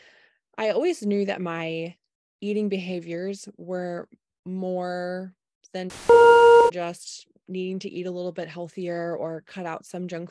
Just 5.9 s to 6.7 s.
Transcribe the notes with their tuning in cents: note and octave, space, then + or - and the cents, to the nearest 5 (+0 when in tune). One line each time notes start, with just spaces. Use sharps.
A#4 +15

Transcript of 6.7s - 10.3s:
just needing to eat a little bit healthier or cut out some junk